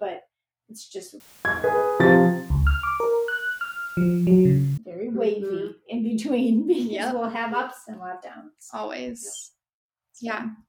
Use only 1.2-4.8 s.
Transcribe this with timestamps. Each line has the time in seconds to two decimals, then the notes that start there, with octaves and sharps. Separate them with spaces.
1.45 G#6
1.64 G#4 B4
2.00 C3 F3 A6
2.50 C#2
2.67 F6
2.83 D6
3.00 A#4
3.28 F#6
3.61 F6
3.97 F3
4.27 F#3
4.45 C#3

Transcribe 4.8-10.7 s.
very wavy Mhm. in between because Yep. we'll have ups and we'll have downs. Always. Yeah.